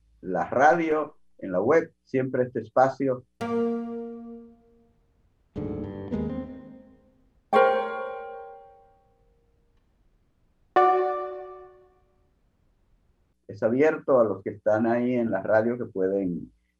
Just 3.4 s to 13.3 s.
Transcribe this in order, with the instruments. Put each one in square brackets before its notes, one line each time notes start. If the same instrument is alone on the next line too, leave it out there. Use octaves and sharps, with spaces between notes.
[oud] A#3
[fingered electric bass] F#1 D2 G#2 D3
G2
D#2 G#3 A#3 B3
C4
[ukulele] A#4 C5 C#5 G5
[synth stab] F#4 D5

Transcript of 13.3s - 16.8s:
es abierto a los que están ahí en la radio que pueden